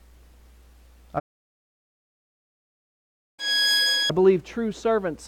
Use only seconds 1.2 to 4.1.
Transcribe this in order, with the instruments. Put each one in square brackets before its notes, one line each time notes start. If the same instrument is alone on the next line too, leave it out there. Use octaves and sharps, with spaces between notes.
[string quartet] G#6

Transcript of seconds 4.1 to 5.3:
believe true servants